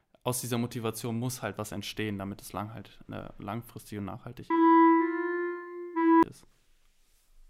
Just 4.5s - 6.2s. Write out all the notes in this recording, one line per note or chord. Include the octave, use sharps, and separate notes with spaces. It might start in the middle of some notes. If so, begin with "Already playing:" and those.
Already playing: E4
F4
E4